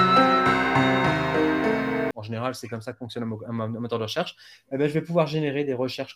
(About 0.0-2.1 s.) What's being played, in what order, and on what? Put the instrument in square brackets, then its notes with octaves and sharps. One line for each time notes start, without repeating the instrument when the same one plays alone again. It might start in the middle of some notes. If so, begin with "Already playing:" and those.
Already playing: [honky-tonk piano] C2 C3 F#3 [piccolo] E6
[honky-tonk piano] C4
C2
C3
D#2
D#3
A3